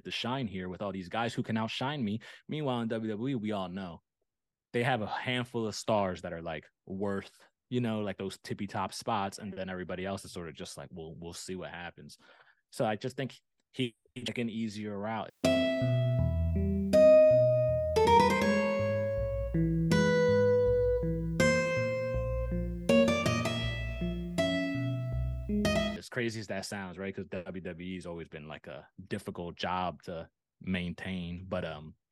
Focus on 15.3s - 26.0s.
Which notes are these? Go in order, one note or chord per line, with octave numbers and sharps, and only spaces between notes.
C4 E5
B2
E2
G3
C4 D#5
B2
E2
A4
G3 A#4
B4
C5
G#3 C#5
G#2
A#1
E3
G#3 B4
G#2
A#1
E3
A#3 C5
A#2
A#1
F3
A#3 C#5
D5
A#2 D#5
E5
A#1
F3
C#4 E5
B2
B1
G#3
D#5
E5